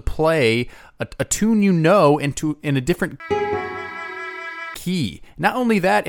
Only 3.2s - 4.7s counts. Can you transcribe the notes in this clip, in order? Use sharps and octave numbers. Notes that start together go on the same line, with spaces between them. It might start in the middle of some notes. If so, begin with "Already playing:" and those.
Already playing: E4
G#4
F#4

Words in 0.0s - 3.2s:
play a, a, tune you know into in a different